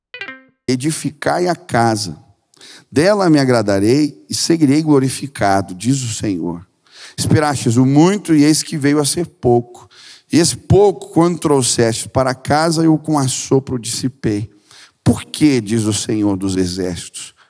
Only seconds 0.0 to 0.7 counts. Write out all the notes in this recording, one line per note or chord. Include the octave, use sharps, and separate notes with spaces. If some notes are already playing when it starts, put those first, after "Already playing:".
B4
G4
C4